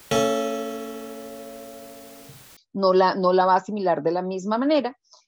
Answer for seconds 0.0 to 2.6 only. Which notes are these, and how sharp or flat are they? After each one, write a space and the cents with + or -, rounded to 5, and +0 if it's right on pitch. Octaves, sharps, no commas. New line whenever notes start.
A#3 -45 C#4 +0 A4 +0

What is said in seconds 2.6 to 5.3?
no la, no la va a asimilar de la misma manera.